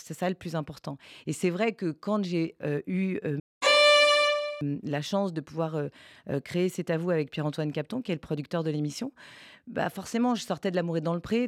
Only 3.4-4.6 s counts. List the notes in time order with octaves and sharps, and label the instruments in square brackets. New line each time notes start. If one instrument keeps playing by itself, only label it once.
[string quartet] D5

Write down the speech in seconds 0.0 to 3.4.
C'est ça le plus important. Et c'est vrai que quand j'ai euh, eu